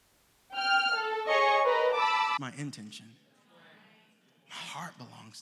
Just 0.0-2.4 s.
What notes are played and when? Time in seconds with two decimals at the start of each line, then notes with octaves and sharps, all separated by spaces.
0.54 G5 F6
0.95 A4
1.26 G#4 C#5 D#5 C#6
1.65 A#4 B4 D#5 A#5
1.96 A5 B5 D6 E6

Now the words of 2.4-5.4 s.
my intention. My heart belongs